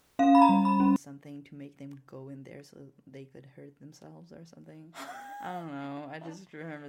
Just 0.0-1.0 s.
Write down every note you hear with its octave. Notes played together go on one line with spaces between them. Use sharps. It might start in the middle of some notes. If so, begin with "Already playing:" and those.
C#4 F5
B5
A#5
G3
B5
C#4